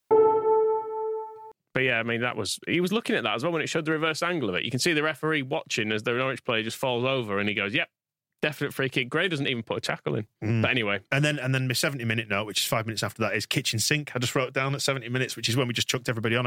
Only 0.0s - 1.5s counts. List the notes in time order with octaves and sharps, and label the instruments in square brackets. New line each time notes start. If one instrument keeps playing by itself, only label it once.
[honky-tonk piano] A4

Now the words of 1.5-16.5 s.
but yeah, I mean that was he was looking at that as well when it showed the reverse angle of it. You can see the referee watching as the Norwich player just falls over and he goes, "Yep, definite free kick." Gray doesn't even put a tackle in. Mm. But anyway, and then and then my seventy minute note, which is five minutes after that, is kitchen sink. I just wrote down at seventy minutes, which is when we just chucked everybody on.